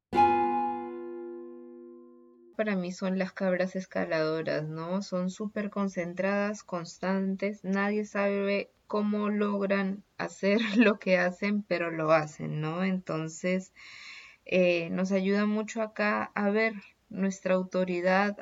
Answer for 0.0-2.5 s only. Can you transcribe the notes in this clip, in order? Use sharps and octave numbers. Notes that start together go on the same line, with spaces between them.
B3 F4 G5 G#5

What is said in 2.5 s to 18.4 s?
para mí son las cabras escaladoras, ¿no? Son súper concentradas, constantes, nadie sabe cómo logran hacer lo que hacen, pero lo hacen, ¿no? Entonces, eh, nos ayuda mucho acá a ver nuestra autoridad,